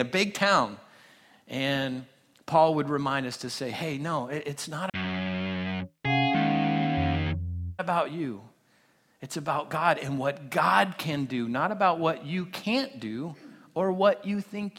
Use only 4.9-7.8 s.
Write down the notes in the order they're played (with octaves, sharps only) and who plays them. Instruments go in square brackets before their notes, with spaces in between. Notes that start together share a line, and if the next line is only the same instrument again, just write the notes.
[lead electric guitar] F#2
[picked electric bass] C3 [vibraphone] C#4 F5 F#5 [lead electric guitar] G#4
[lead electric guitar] D#2 D#3 [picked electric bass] G#3
[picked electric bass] F2